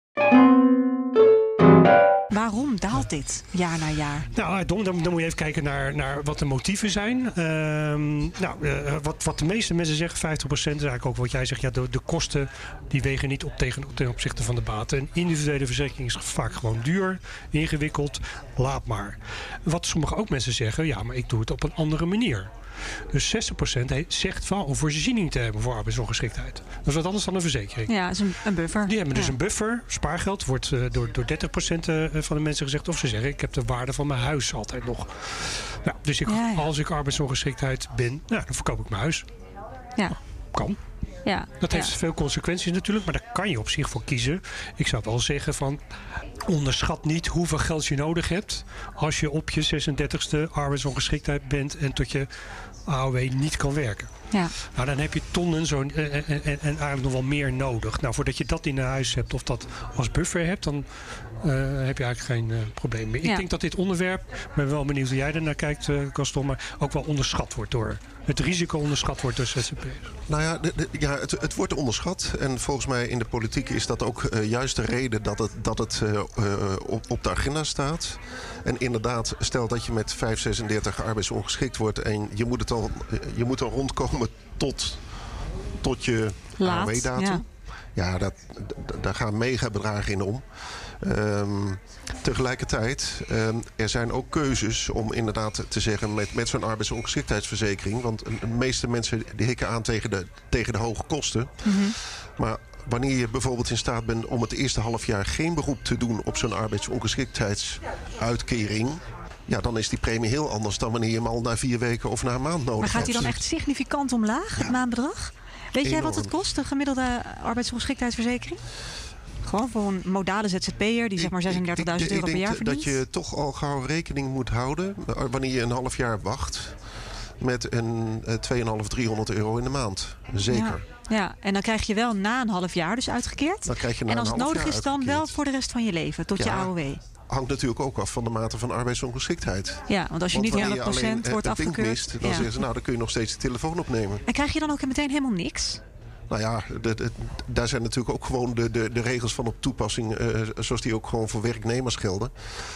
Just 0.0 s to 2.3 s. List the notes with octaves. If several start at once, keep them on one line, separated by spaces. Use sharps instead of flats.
D5 G#5
B3 C4
A4 C#5
G2 C3 E3 F#3 G#3
B4 C#5 D5 F5 G5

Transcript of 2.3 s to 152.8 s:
Waarom daalt dit jaar na jaar? Nou, dan, dan, dan moet je even kijken naar, naar wat de motieven zijn. Um, nou, uh, wat, wat de meeste mensen zeggen, 50% is eigenlijk ook wat jij zegt. Ja, de, de kosten die wegen niet op tegen, ten opzichte van de baten. Een individuele verzekering is vaak gewoon duur, ingewikkeld. Laat maar. Wat sommige ook mensen zeggen, ja, maar ik doe het op een andere manier. Dus 60% zegt van om voorziening te hebben voor arbeidsongeschiktheid. Dat is wat anders dan een verzekering. Ja, is een, een buffer. Die hebben dus een buffer. Spaargeld wordt uh, door, door 30% uh, van de mensen gezegd. Of ze zeggen, ik heb de waarde van mijn huis altijd nog. Nou, dus ik, ja, ja. als ik arbeidsongeschiktheid ben, nou, dan verkoop ik mijn huis. Ja. Kan. Ja, dat heeft ja. veel consequenties natuurlijk, maar daar kan je op zich voor kiezen. Ik zou wel zeggen van onderschat niet hoeveel geld je nodig hebt als je op je 36e arbeidsongeschiktheid bent en tot je AOW niet kan werken. Ja. Nou, dan heb je tonnen zo, en, en, en, eigenlijk nog wel meer nodig. Nou, voordat je dat in huis hebt of dat als buffer hebt, dan uh, heb je eigenlijk geen uh, probleem meer. Ik denk dat dit onderwerp, ik ben wel benieuwd hoe jij er naar kijkt, uh, Gaston, maar ook wel onderschat wordt door het risico onderschat wordt door ZZP'ers. Nou ja, de, de, ja het, het wordt onderschat. En volgens mij in de politiek is dat ook uh, juist de reden dat het, dat het uh, uh, op, op de agenda staat. En inderdaad, stel dat je met 536 arbeidsongeschikt wordt en je moet, het al, je moet al rondkomen tot, tot je AOW-datum. ja. Ja, dat, daar gaan megabedragen in om. Um, tegelijkertijd, um, er zijn ook keuzes om inderdaad te zeggen met, met zo'n arbeidsongeschiktheidsverzekering. Want de meeste mensen die hikken aan tegen de, tegen de hoge kosten. Mhm. Maar wanneer je bijvoorbeeld in staat bent om het eerste half jaar geen beroep te doen op zo'n arbeidsongeschiktheidsuitkering. Ja, dan is die premie heel anders dan wanneer je hem al na vier weken of na een maand nodig Maar gaat hij hebt. dan echt significant omlaag, het maandbedrag? Weet jij wat het kost, de gemiddelde arbeidsongeschiktheidsverzekering? Gewoon voor een modale ZZP'er die zeg maar 36.000 Ik- ik- ik euro per denk jaar verdient? dat je toch al gauw rekening moet houden eh, wanneer je een half jaar wacht met een eh, 2,5, 300 euro in de maand. Zeker. Ja, ja, en dan krijg je wel na een half jaar dus uitgekeerd. Dan krijg je na en als een het nodig jaar is, dan wel voor de rest van je leven, tot je. AOW. Hangt natuurlijk ook af van de mate van arbeidsongeschiktheid. Ja, want als je Want niet wanneer 100% je alleen, eh, wordt afgekeurd. mist, dan ja. zeggen ze, nou, dan kun je nog steeds de telefoon opnemen. En krijg je dan ook meteen helemaal niks? Nou ja, de, de- daar zijn natuurlijk ook gewoon de, de, de regels van op toepassing, eh, zoals die ook gewoon voor werknemers gelden.